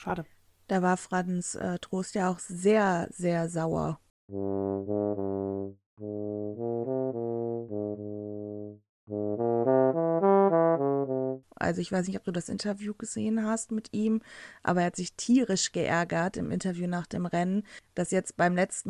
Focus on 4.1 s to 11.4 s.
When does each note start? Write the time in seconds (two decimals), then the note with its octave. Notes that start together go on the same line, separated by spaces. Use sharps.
4.31 G2
4.88 G#2
5.16 G2
6.00 G#2
6.56 A#2
6.85 C3
7.13 A#2
7.70 G#2
7.96 G#2
9.10 G#2
9.37 A#2
9.65 C3
9.94 E3
10.21 G3
10.51 E3
10.78 C#3
11.06 C3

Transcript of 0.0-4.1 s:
Schade. Da war Franz äh, Trost ja auch sehr, sehr sauer.